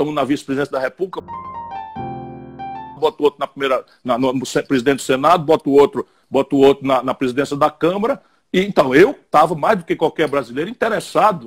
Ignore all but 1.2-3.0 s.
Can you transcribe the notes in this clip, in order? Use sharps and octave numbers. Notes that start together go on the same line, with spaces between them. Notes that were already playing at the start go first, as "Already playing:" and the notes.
Already playing: G1 F2
A#5
C6
C6
A#5
G5
A5
D2 C3 F3 G5
G5
A5